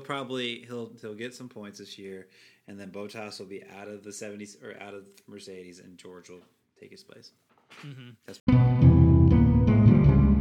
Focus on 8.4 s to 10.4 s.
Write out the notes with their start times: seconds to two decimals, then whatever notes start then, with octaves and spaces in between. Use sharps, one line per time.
8.48 B2 B3
8.82 E2 G2 C3 E3
9.30 D1 A#3 B3
9.67 A2 G#3
9.86 A#2 D3 F3 G3
10.04 C#2 C#3 G3 G#3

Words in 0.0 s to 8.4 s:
probably he'll he'll get some points this year, and then Bottas will be out of the seventies or out of Mercedes, and George will take his place. That's